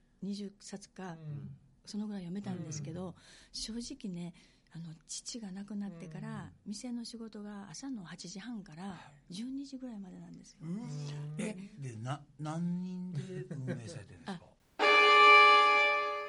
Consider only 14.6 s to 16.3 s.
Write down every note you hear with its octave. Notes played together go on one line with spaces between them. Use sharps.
G#4 D5